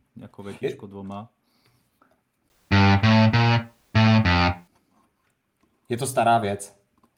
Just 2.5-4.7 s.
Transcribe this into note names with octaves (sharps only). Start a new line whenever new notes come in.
G2
A2
A#2
A2
F2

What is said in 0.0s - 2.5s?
nejakou vetičko dvoma?